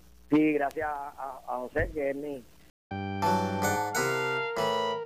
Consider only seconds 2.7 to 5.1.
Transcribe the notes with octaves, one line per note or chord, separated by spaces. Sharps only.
G2 G5
E3 F#3 A5
G#2 D5 F#5
C3 E4 A#4 F5 F#5
A2 E3 B5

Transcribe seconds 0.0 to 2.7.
Sí, gracias a, José, que es mi